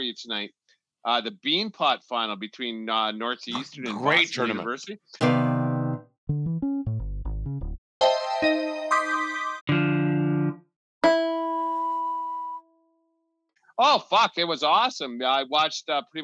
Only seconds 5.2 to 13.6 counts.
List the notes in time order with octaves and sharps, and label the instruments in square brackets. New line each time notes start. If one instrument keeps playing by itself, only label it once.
[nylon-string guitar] C3 D#3 B3 D5 F5
[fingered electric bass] D3
E3
C#4
A2
G1
G#1
C#3
D1
[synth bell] C5 D#5 E5 G5 A5
D#4 D#5
C6 D6 D#6 G6 B6
[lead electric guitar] D3 F3
[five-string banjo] E4 [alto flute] B5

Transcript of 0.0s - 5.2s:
you tonight, uh, the Beanpot final between uh, Northeastern and Great Boston tournament. University.